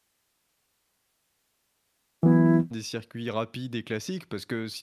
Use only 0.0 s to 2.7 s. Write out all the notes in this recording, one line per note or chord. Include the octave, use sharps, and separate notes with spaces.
E3 F#3 B3 E4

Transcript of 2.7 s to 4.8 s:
des circuits rapides et classiques, parce que si